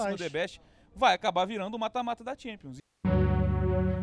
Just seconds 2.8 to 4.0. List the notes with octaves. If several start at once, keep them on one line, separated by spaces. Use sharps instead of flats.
D2 G2 F#3